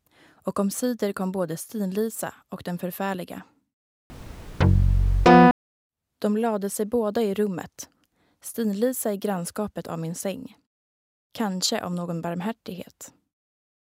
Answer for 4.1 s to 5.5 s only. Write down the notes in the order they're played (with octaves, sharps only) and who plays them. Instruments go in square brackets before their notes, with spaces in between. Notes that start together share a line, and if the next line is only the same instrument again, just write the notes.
[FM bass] F#1
[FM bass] F3 [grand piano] B3